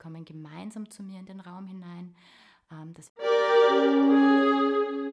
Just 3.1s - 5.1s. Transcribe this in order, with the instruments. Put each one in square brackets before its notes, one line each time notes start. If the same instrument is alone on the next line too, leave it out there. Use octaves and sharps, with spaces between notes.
[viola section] G4 A#4 D5
[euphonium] C#4
[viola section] G#4